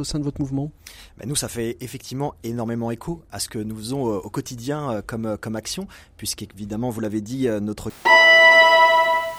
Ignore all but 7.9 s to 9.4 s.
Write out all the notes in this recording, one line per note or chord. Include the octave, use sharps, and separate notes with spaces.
E5 B5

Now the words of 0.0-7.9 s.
sein de votre mouvement? Ben Nous, ça fait effectivement énormément écho à ce que nous faisons euh, au quotidien euh, comme, comme action, puisqu'évidemment, vous l'avez dit, notre